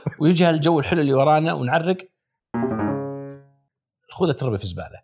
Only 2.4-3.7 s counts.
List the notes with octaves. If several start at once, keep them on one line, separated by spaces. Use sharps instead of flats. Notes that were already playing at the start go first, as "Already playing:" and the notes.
A#2
C3
A2
G#2
C#3